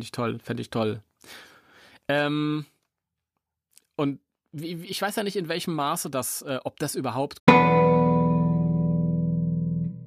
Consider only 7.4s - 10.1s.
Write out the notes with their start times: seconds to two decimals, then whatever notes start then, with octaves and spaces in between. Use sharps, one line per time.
7.48 B1 E2 B3 D4 B4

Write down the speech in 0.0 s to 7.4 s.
ich toll, fände ich toll. Ähm, und ich weiß ja nicht, in welchem Maße das, äh, ob das überhaupt